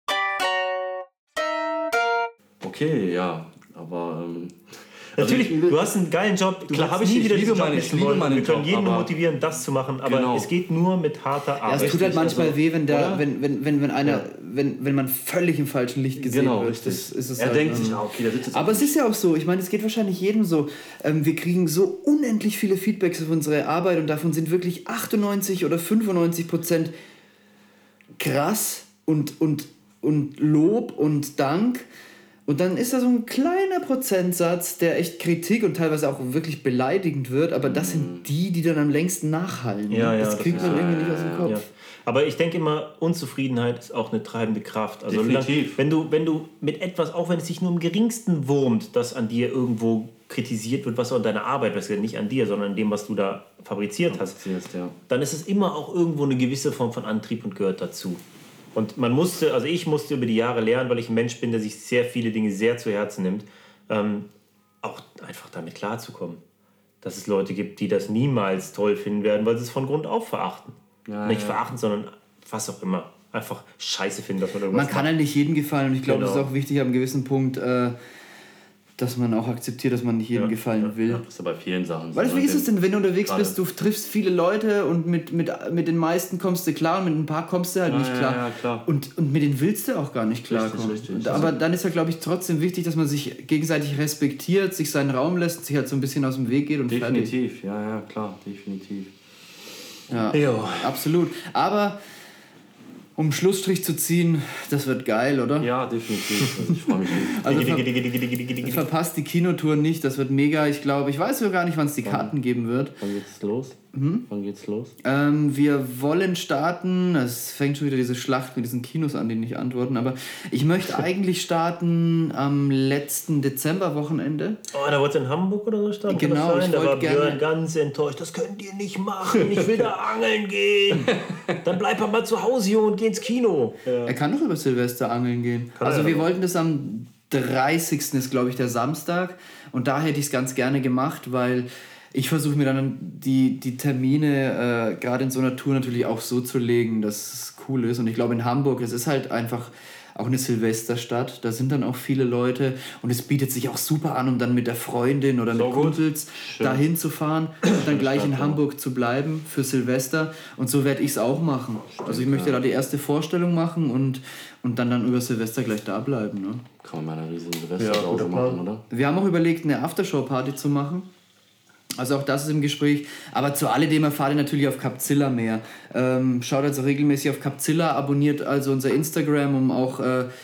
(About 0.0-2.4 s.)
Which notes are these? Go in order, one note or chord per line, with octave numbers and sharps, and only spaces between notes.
G4 D5 B5 D6
F#4 C#5 A#5
D#4 E5
A#4 F5